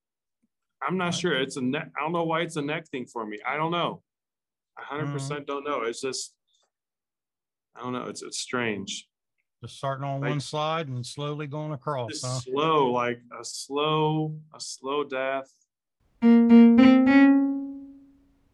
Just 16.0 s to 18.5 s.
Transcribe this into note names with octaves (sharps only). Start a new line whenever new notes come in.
A#3
A#3
C4
C#4